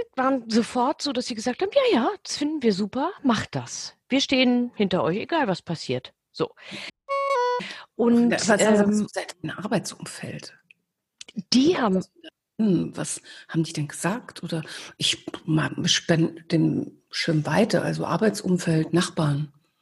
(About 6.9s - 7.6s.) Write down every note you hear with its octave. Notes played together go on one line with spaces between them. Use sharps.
C#5
C#5
B4